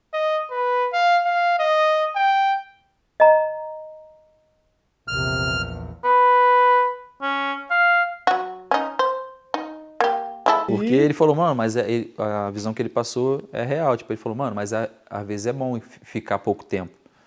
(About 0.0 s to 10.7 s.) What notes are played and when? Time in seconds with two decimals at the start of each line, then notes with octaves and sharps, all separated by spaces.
0.14 D#5
0.51 B4
0.93 F5
1.25 F5
1.59 D#5
2.16 G5
3.20 D#5 A#5
5.08 A#1 E2 C3 F6
6.04 B4
7.22 C#4
7.71 F5
8.27 F#3 F#4
8.71 C#4 D#4
8.99 C5
9.54 D#4
10.00 A#3 G4
10.46 G#3 E4 A4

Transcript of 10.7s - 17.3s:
Porque ele falou, mano, mas é- ele- a visão que ele passou é real. Tipo, ele falou, mano, mas às vezes é bom fi- ficar pouco tempo.